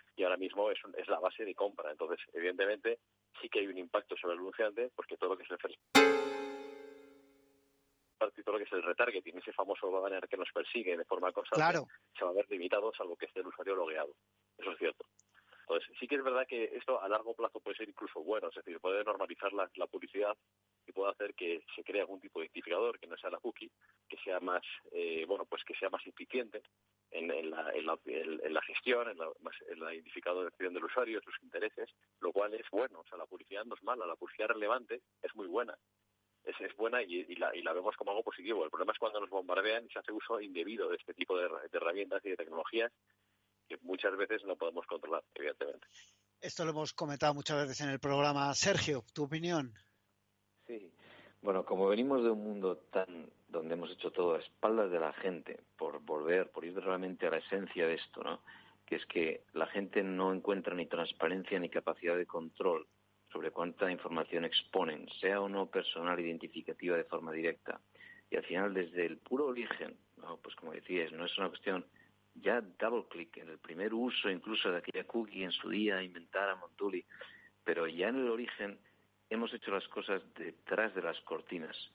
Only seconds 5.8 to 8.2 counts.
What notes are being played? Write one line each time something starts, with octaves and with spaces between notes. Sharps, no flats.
C#4 G#4 A4 C5 F#5